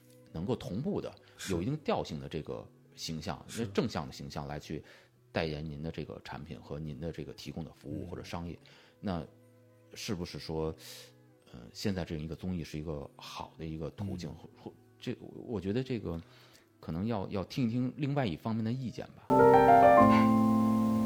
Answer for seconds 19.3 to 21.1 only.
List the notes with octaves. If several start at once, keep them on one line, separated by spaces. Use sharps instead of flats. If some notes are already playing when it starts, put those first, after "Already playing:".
Already playing: C3 G3 A#3 A4
A#4
G5
F5
D5
A2 A3 C4 C6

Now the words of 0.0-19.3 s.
能够同步的、有一定调性的这个形象，那正向的形象来去代言您的这个产品和您的这个提供的服务或者商业，那是不是说，呃，现在这样一个综艺是一个好的一个途径？或或这，我觉得这个可能要要听一听另外一方面的意见吧。